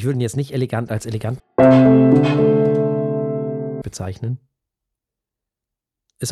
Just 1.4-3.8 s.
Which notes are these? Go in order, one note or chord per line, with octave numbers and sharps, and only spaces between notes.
C3 C5 E5
A3
D3
A3